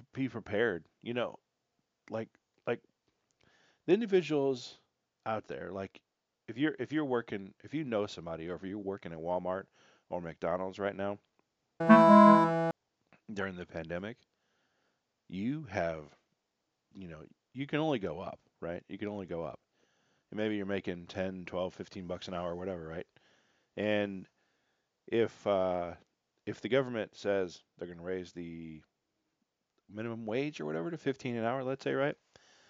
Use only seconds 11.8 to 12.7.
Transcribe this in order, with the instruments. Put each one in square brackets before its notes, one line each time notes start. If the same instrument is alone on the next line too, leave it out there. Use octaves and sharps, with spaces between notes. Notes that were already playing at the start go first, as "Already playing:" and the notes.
Already playing: [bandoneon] E3
[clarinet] A3 [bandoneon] E4
[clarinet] G#3
[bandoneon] E3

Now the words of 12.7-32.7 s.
during the pandemic, you have you know, you can only go up, right? You can only go up. And maybe you're making 10, 12, 15 bucks an hour whatever, right? And if uh if the government says they're going to raise the minimum wage or whatever to 15 an hour, let's say, right?